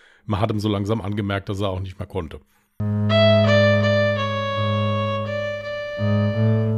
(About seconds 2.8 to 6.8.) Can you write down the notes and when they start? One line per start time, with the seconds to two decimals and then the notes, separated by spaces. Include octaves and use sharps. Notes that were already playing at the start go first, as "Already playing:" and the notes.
Already playing: G#2
3.09 E5
3.46 D5
3.81 D5
4.18 C#5
4.54 G#2
5.26 D5
5.62 D5
5.98 G#2
6.35 A2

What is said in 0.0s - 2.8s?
man hat ihm so langsam angemerkt, dass er auch nicht mehr konnte.